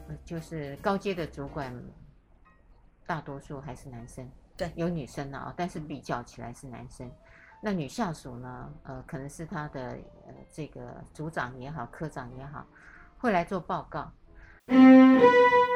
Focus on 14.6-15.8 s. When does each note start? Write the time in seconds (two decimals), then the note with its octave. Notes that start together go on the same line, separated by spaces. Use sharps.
14.71 C4
15.20 B4